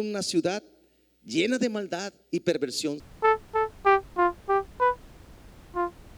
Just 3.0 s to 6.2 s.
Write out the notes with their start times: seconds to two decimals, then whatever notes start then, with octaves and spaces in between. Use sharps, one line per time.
3.23 A4
3.55 A4
3.86 G4
4.17 F4
4.49 G4
4.80 B4
5.75 F4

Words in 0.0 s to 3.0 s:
en una ciudad llena de maldad y perversión